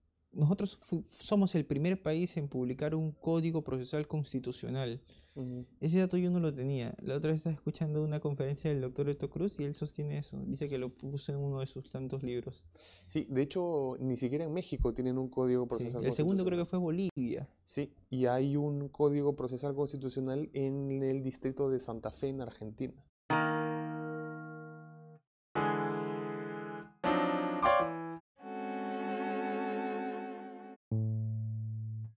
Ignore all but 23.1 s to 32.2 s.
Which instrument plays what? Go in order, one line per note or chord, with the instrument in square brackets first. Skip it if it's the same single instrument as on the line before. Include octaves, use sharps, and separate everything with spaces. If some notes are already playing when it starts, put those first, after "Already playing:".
[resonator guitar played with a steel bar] D#3 A#3
[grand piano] D3 E3 G#3 G#4
F3 F#3 C4 D4 D#4
C#5 D5 F5 G5 C6 D6
E3
[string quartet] G#3 C4 C#4 F#4 A4
[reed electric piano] A2